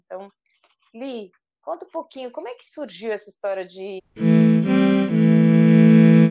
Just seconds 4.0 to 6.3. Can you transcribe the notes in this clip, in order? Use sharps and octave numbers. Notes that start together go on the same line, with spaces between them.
E3 A3
G3 C4
E3 A3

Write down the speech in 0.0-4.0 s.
Então, Li, Conta um pouquinho, como é que surgiu essa história de